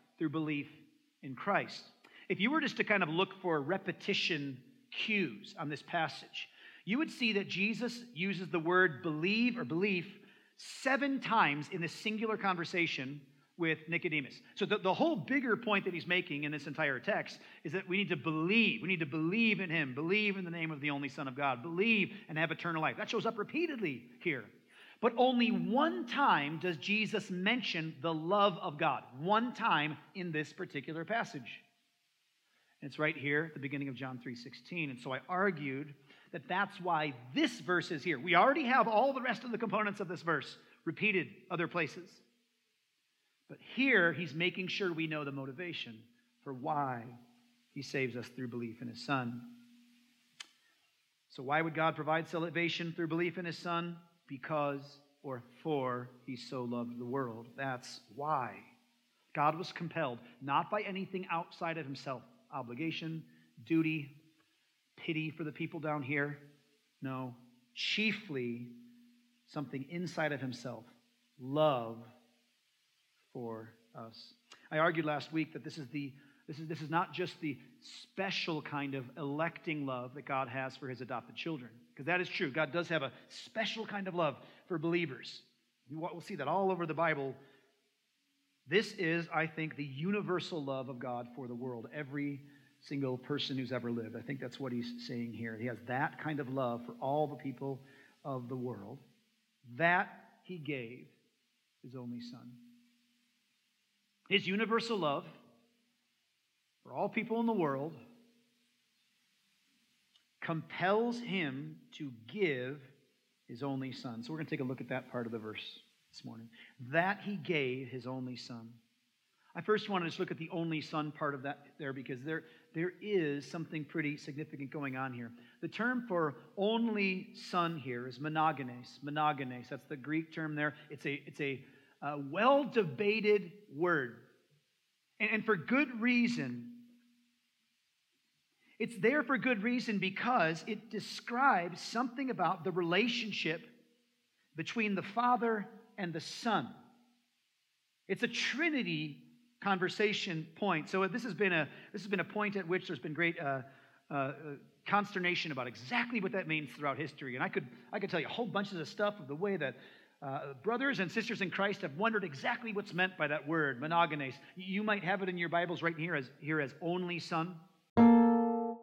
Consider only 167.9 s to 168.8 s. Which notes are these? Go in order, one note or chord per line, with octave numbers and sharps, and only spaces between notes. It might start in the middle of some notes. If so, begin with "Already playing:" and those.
A#3 A4